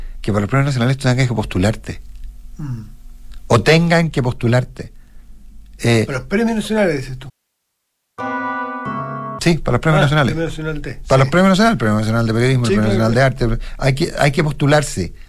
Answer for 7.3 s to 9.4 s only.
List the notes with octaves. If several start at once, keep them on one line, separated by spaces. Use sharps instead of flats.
B3 C4 B4 D#5 D6
C#3 G#3 A#3 B3 E5 C#6